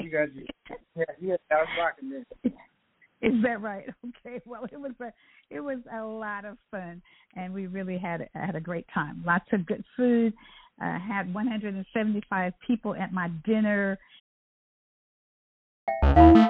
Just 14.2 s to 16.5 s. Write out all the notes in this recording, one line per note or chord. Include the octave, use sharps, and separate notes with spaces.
E5 G5
C#2 A5
D#2 E4 F5 A5 B5
A3 D#6